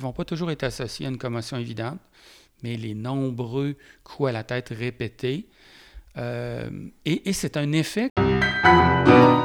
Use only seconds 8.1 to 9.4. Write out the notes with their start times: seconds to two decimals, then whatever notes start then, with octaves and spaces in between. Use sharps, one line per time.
8.17 C2
8.41 G6 B6
8.63 E2 F3 F#5 B5 F#6 B6
8.80 F1
9.05 B2 D#3 B3 D4 F#4
9.22 A#5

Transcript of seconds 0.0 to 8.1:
ne vont pas toujours être associés à une commotion évidente, mais les nombreux coups à la tête répétés, euh, et, c'est un effet